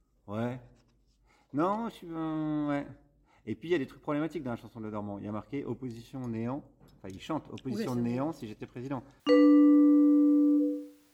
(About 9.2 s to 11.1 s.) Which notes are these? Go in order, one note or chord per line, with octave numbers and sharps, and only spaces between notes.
D4 B4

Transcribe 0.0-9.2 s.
ouais. Non, je suis euh, ouais. Et puis il y a des trucs problématiques dans la chanson de Le Normand. Il y a marqué opposition néant. Enfin, il chante opposition Oui, néant si j'étais président.